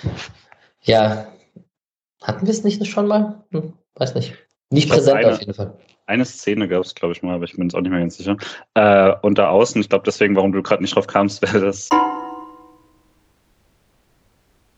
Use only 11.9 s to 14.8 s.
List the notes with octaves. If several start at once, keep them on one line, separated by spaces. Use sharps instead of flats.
D#4 E4 B4 F#5 B5 C6